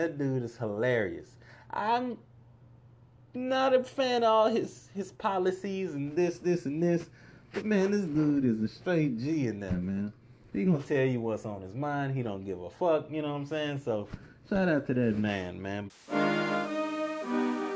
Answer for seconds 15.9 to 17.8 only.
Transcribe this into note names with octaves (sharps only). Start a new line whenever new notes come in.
D#3 G#3 D4 F4 F5
D#4 D#5
G3 B3 D#4 G4